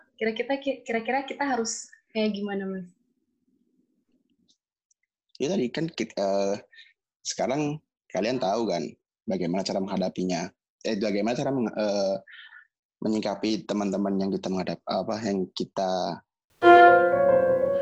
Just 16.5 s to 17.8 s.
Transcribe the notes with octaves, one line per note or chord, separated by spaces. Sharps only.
F4 B4
C5
C#5
C5
C5
C#5